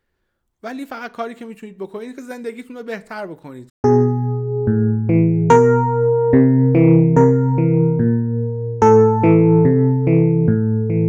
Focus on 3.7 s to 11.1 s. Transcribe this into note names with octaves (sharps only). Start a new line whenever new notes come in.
B2 G#4
A2
E3
B2 A#4
C3
E3
C3 A#4
E3
A#2
A2 A4
E3
C3
E3
A2
E3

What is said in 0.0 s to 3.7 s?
ولی فقط کاری که می‌تونید بکنید که زندگیتون رو بهتر بکنید.